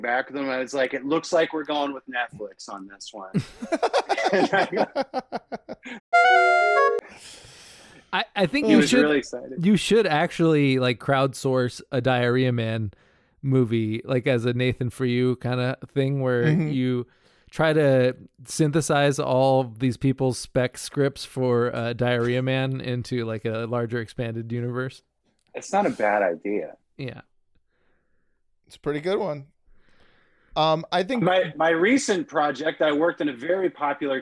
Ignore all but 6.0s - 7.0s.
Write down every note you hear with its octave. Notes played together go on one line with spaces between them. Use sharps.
B4 F5
F#5
F#4 F5
D#5
G#4
A#4 C#5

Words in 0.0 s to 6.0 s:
back with him. I was like, it looks like we're going with Netflix on this one. I-